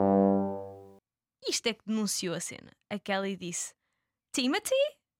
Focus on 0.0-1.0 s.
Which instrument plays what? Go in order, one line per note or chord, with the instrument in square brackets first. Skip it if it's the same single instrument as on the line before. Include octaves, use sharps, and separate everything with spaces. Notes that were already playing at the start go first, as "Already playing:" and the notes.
Already playing: [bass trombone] G2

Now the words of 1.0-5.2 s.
isto é que denunciou a cena. A Kelly disse Timothy